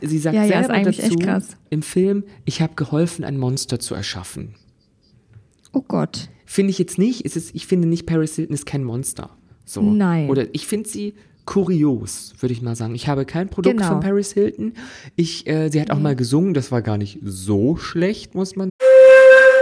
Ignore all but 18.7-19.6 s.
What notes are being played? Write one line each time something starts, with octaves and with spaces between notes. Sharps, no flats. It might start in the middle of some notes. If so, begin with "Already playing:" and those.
C5